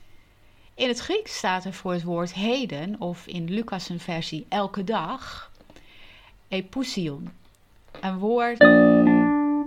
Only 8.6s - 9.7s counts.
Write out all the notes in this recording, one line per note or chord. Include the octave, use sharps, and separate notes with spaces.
A#1 D5 D#6
D4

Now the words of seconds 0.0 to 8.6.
In het Grieks staat er voor het woord heden, of in Lucas versie elke dag, epousion. Een woord